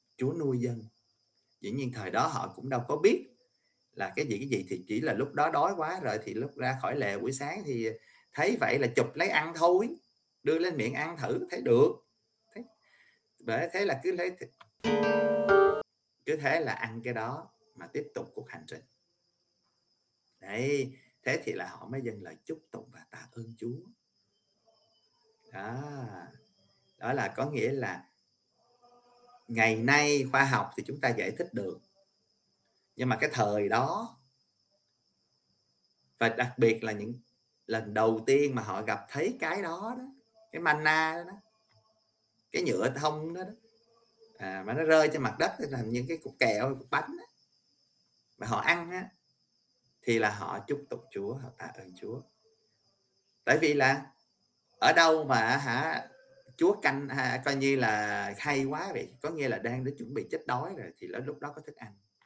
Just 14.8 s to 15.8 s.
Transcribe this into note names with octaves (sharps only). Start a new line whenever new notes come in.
D3 A3 A#3 G#4 A#4 B4
G3 G4
D#4 G4 G#4 F6
A4